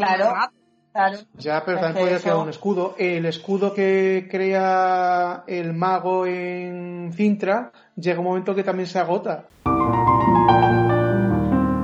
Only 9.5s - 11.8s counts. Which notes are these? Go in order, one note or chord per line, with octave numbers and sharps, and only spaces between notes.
C2 D6
C6
A#2
A#5
C2 C6
A#5
F3
G#5
A#2 G5
G5
A#2
D4 D5
G3
D#2
C4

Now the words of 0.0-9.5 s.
Claro. Claro. Ya, pero también podía crear un escudo. El escudo que crea el mago en Cintra llega un momento que también se agota